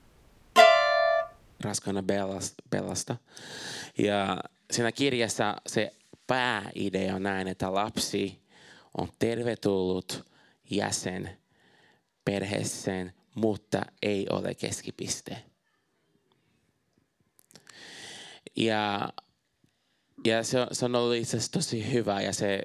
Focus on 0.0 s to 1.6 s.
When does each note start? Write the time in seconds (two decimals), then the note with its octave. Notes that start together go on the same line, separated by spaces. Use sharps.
0.56 D5 E5 F5 C6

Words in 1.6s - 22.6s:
raskaana Bellasta. Ja siinä kirjassa se pääidea on näin, että lapsi on tervetullut jäsen perheeseen, mutta ei ole keskipiste. Ja, ja se, se on ollut itse asiassa tosi hyvä ja se,